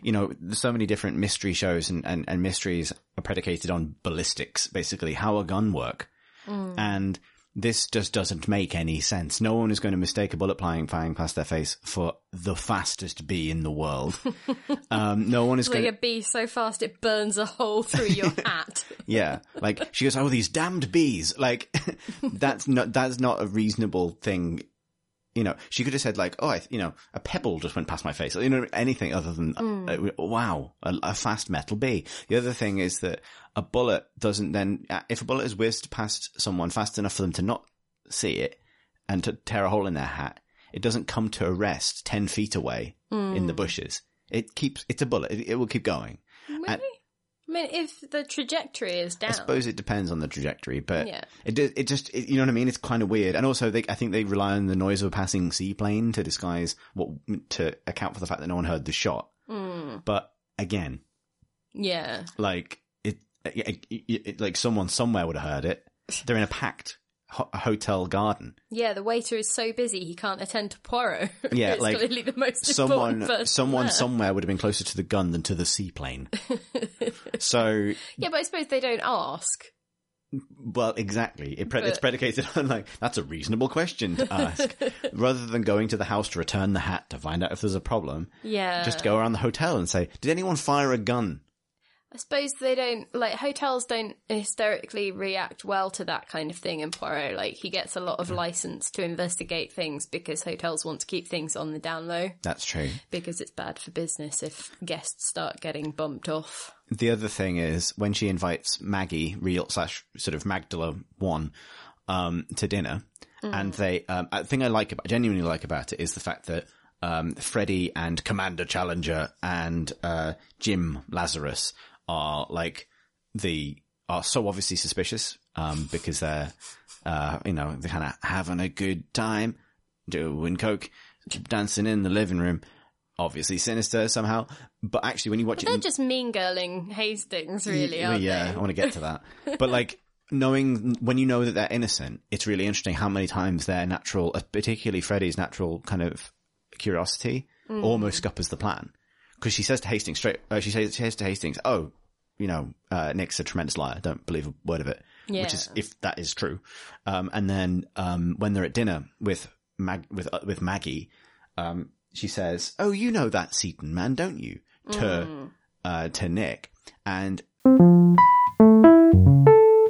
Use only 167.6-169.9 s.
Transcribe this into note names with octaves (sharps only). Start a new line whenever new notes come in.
C4
F3
B5
A3
E4
F#2
C#3
A4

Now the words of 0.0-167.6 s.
you know, there's so many different mystery shows and, and, and mysteries are predicated on ballistics, basically, how a gun work. Hmm. And this just doesn't make any sense. No one is going to mistake a bullet flying, firing past their face for the fastest bee in the world. um, no one is Like going to. a bee so fast it burns a hole through your hat. yeah. Like she goes, Oh, these damned bees. Like that's not, that's not a reasonable thing. You know, she could have said like, Oh, I, you know, a pebble just went past my face. You know, anything other than, uh, wow, a, a fast metal bee. The other thing is that a bullet doesn't then, uh, if a bullet is whizzed past someone fast enough for them to not see it and to tear a hole in their hat, it doesn't come to a rest 10 feet away in the bushes. It keeps, it's a bullet. It, it will keep going. Really? I mean, if the trajectory is down. I suppose it depends on the trajectory, but Yeah. it it just, it, you know what I mean? It's kind of weird. And also they, I think they rely on the noise of a passing seaplane to disguise what, to account for the fact that no one heard the shot. Hmm. But again, yeah. like it, it, it, it- like someone somewhere would have heard it. They're in a packed ho- hotel garden. Yeah, the waiter is so busy he can't attend to Poirot. Yeah, it's like clearly the most someone, someone there. somewhere would have been closer to the gun than to the seaplane. so Yeah, but I suppose they don't ask. Well, exactly. It pre- it's predicated on like, that's a reasonable question to ask. Rather than going to the house to return the hat to find out if there's a problem. Yeah. Just go around the hotel and say, did anyone fire a gun? I suppose they don't, like, hotels don't hysterically react well to that kind of thing in Poirot. Like, he gets a lot of license to investigate things because hotels want to keep things on the down low That's true. because it's bad for business if guests start getting bumped off. The other thing is when she invites Maggie, real slash sort of Magdala one, um, to dinner, and they, um, a thing I like about, genuinely like about it is the fact that, um, Freddie and Commander Challenger and, uh, Jim Lazarus are like the, are so obviously suspicious, um, because they're, uh, you know, they're kind of having a good time, doing coke, dancing in the living room. Obviously sinister somehow, but actually when you watch it, They're just mean girling Hastings, really, yeah? I want to get to that. But like, knowing when you know that they're innocent, it's really interesting how many times their natural, uh, particularly Freddie's natural kind of curiosity almost scuppers the plan. Cause she says to Hastings straight, uh, she says, she says to Hastings, oh, you know, uh, Nick's a tremendous liar. Don't believe a word of it. Which is, if that is true. Um, and then, um, when they're at dinner with Mag, with, uh, with Maggie, um, she says, oh, you know that Seaton man, don't you? To, uh, to Nick. And